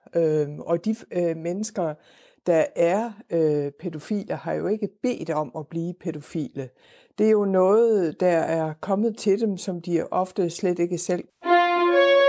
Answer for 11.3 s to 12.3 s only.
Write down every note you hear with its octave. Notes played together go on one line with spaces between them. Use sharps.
F4
C#5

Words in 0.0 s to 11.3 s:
Øhm, og de øh, mennesker, der er øh, pædofile, har jo ikke bedt om at blive pædofile. Det er jo noget, der er kommet til dem, som de ofte slet ikke selv